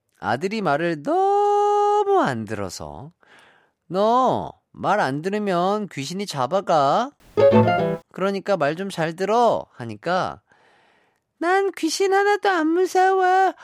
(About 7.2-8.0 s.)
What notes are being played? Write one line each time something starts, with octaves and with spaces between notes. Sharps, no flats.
G#4 A4 C#5
A2 A3 F#4 A#4 B4 A5
F3 D#5 F5
E3 G3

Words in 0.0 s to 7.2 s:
아들이 말을 너무 안 들어서, 너 말 안 들으면 귀신이 잡아가.